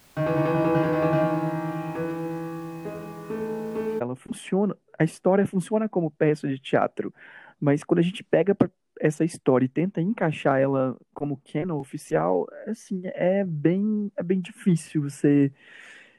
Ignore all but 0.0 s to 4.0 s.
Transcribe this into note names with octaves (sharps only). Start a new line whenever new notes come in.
D#3
E3
D#3
E3
D#3
E3
D#3
E3
D#3
E3
D#3
E3
G#3
A3
A3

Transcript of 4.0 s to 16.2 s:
ela funciona, a história funciona como peça de teatro, mas quando a gente pega essa história e tenta encaixar ela como canon oficial, assim, é bem, é bem difícil você